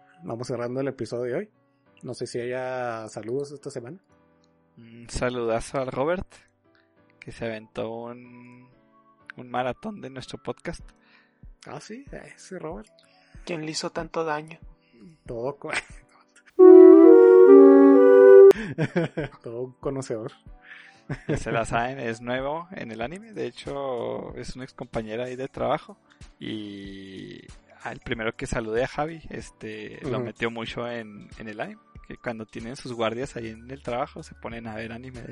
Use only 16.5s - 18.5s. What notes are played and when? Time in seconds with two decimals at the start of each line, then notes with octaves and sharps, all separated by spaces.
16.59 E4 F#4
16.93 G4
17.03 F#4 A#4
17.48 C#4 G4
17.92 B4